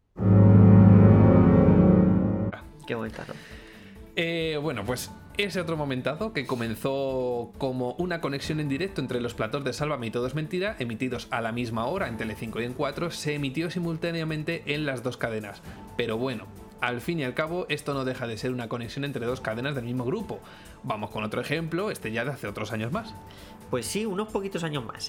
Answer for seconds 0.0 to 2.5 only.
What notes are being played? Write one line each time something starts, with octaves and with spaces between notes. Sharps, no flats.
A1 F2 G#2 B2 D#3 F#3